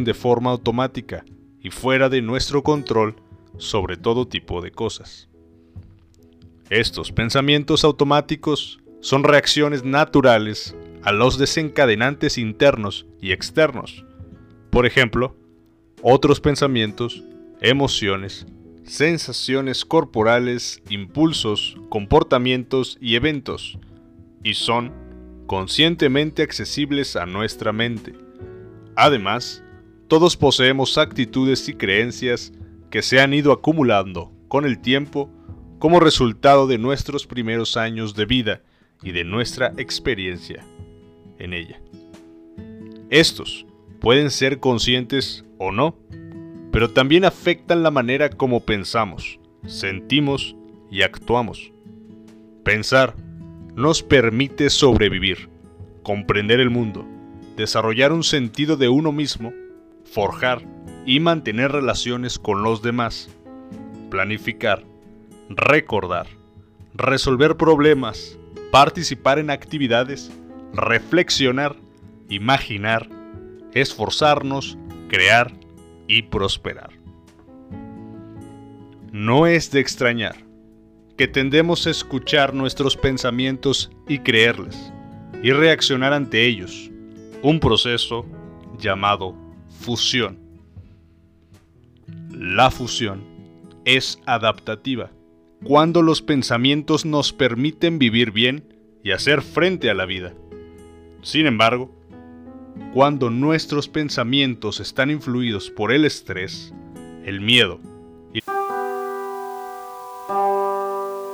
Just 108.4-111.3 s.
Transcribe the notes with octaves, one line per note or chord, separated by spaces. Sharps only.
G4
B3
G3